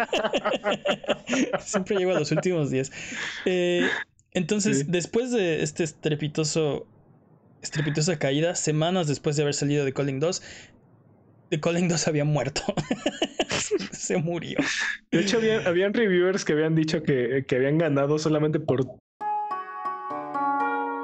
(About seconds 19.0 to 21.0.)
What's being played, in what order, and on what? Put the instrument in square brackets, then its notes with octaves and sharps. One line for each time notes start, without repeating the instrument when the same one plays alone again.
[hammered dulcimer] G#4
F#4
F#4
D3
C#4
A#4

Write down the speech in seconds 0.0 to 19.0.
siempre llego a los últimos 10. Eh, entonces, después de este estrepitoso, estrepitosa caída, semanas después de haber salido de Calling 2, The Calling 2 había muerto. se murió. De hecho, habían reviewers que habían dicho que, habían ganado solamente por,